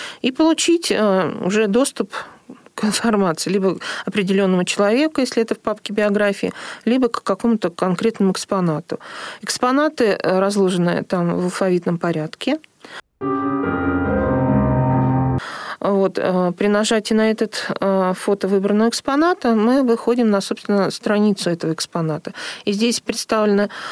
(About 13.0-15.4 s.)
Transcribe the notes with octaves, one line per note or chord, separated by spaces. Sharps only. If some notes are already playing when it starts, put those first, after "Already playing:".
C#3 G4
C#3
F2 A#4
C#3
C#2 C5
C3
C#2
C3
F2
F2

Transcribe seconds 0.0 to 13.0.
и получить э, уже доступ информации, либо к определенному человеку, если это в папке биографии, либо к какому-то конкретному экспонату. Экспонаты э, разложены там в алфавитном порядке.